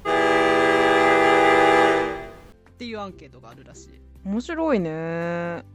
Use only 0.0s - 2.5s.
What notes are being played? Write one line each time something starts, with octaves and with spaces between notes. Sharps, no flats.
A#2 E3 G4 G#4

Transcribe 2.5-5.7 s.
っていうアンケートがあるらしい。面白いね。